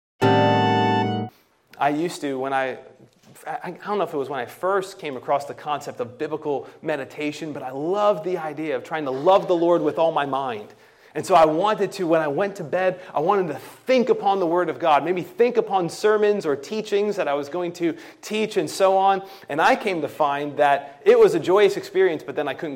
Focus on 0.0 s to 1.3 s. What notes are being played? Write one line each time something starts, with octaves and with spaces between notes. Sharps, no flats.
A2 D#3 G3 C4 C#4 G4 F#5 A5